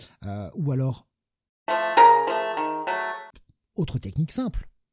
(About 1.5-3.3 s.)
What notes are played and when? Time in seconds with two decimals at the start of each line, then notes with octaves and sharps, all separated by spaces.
1.68 F3 A3
1.97 C#3 G#4 A#4
2.27 F3 A3
2.57 D#3
2.87 F#3 A3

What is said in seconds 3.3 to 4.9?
autre technique simple